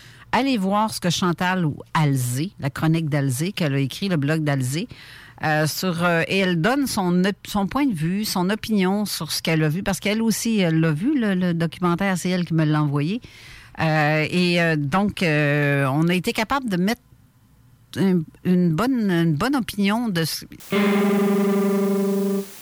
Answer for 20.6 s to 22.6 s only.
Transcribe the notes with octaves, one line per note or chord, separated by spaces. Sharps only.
G3 G#3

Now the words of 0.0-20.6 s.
Allez voir ce que Chantal ou Alzé, la chronique d'Alzé, qu'elle a écrit, le blog d'Alzé, euh, sur euh, et elle donne son son point de vue, son opinion sur ce qu'elle a vu, parce qu'elle aussi elle l'a vu le, documentaire, c'est elle qui me l'a envoyé. Euh, et donc on a été capable de mettre un- une bonne une bonne opinion de ce-